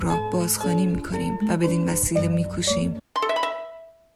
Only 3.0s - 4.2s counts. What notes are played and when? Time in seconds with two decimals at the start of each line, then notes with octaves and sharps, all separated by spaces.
3.16 C6
3.22 A4
3.29 E5
3.36 B5
3.43 E5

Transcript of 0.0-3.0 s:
را بازخوانی می‌کنیم و بدین وسیله میکوشیم